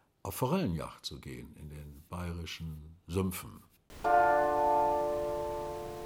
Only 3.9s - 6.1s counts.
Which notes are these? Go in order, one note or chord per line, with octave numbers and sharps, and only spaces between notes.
D3 D4 F4